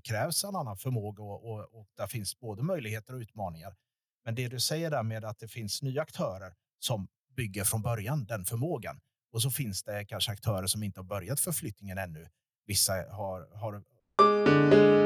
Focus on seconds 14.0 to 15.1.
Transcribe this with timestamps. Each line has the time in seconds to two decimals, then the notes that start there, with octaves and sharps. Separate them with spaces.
14.19 G#3 D6
14.46 D3
14.71 G#3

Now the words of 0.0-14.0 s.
krävs en annan förmåga och, och, och där finns både möjligheter och utmaningar. Men det du säger där med att det finns nya aktörer som bygger från början den förmågan och så finns det kanske aktörer som inte har börjat förflyttningen ännu. Vissa har, har